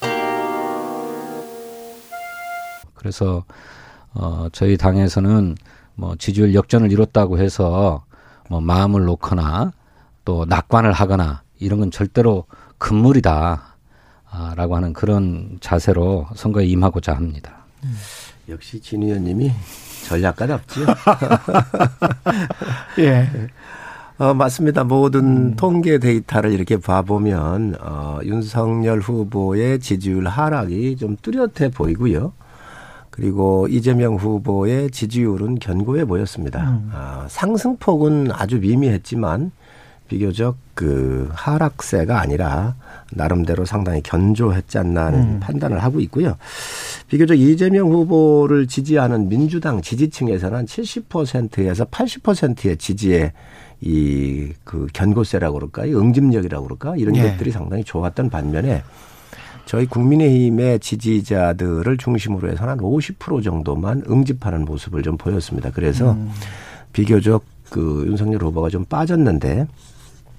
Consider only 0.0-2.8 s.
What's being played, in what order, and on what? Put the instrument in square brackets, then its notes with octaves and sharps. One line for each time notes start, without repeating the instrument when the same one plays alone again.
[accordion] B2 D#3 [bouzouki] A#3 G4
[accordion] F5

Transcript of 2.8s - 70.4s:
그래서 어, 저희 당에서는 뭐 지지율 역전을 이뤘다고 해서 뭐 마음을 놓거나 또 낙관을 하거나 이런 건 절대로 금물이다. 아, 라고 하는 그런 자세로 선거에 임하고자 합니다. 음. 역시 진 의원님이 전략가답지요. 예. 어, 맞습니다. 모든 음. 통계 데이터를 이렇게 봐보면, 어, 윤석열 후보의 지지율 하락이 좀 뚜렷해 보이고요. 그리고 이재명 후보의 지지율은 견고해 보였습니다. 음. 어, 상승폭은 아주 미미했지만, 비교적 그 하락세가 아니라 나름대로 상당히 견조했지 않나 하는 음. 판단을 하고 있고요. 비교적 이재명 후보를 지지하는 민주당 지지층에서는 70%에서 80%의 지지에 이 그 견고세라고 그럴까, 이 응집력이라고 그럴까 이런 예. 것들이 상당히 좋았던 반면에 저희 국민의힘의 지지자들을 중심으로 해서는 한 50% 정도만 응집하는 모습을 좀 보였습니다. 그래서 음. 비교적 그 윤석열 후보가 좀 빠졌는데